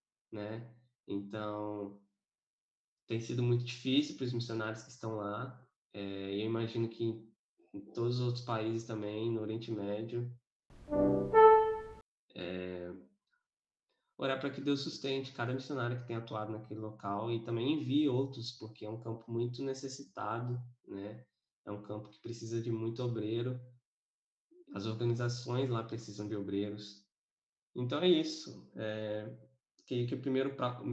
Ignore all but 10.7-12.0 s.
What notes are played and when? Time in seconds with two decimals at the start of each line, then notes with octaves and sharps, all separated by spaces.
10.90 C2 B2 G3 D4
11.33 A4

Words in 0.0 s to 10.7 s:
né? Então, tem sido muito difícil para os missionários que estão lá. É, eu imagino que em todos os outros países também, no Oriente Médio,